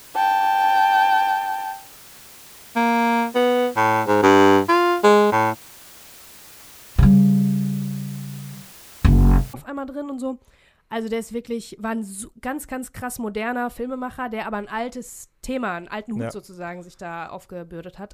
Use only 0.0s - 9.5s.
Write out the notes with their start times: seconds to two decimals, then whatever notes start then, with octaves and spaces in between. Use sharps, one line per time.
0.15 G5 A5
2.76 A#3
3.35 B3
3.76 A2
4.07 G#2
4.23 G2
4.69 F4
5.03 G#3
5.32 A2
6.99 C#3 G3
9.05 F#1